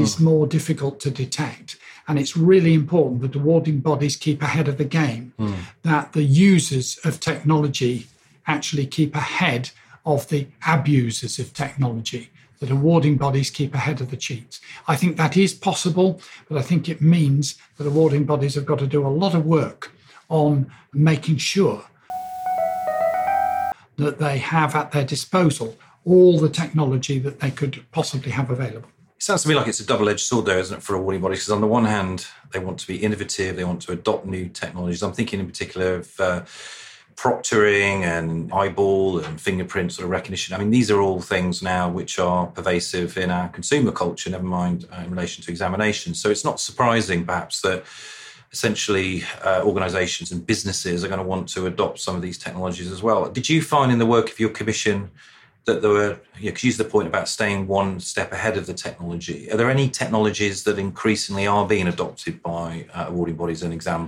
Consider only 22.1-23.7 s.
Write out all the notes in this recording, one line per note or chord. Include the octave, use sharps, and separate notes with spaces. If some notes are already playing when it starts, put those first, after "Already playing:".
Already playing: F#5
F#5
E5
D#5
E5
F#5
G5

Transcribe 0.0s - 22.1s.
is more difficult to detect. And it's really important that awarding bodies keep ahead of the game, mm. that the users of technology actually keep ahead of the abusers of technology, that awarding bodies keep ahead of the cheats. I think that is possible, but I think it means that awarding bodies have got to do a lot of work on making sure